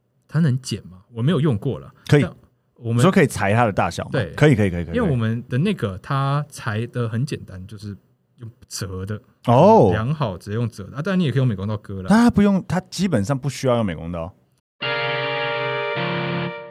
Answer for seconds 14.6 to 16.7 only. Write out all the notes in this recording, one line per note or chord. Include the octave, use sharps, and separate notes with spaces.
G#4 A#4 D5 F5
C#3 F3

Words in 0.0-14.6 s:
它能剪吗？我没有用过了。可以，我们说可以裁它的大小。对，可以可以可以可以。因为我们的那个它裁的很简单，就是用折的哦，量好直接用折的啊。当然你也可以用美工刀割了，但它不用，它基本上不需要用美工刀。